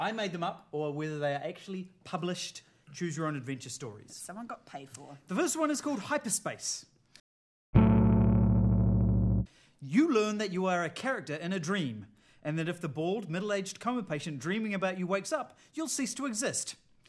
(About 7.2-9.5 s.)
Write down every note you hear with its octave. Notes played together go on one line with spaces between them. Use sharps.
B1 A2 F#3 A3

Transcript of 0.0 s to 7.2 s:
I made them up or whether they are actually published choose your own adventure stories. someone got paid for. The first one is called Hyperspace.